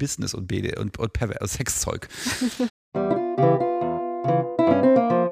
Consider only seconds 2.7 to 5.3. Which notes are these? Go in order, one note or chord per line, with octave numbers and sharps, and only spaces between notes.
E2 G3
E4
F4
C#3 E3 G4
F4
E2
C#3 E3
E4
G2 C#4
C4
A#3
F3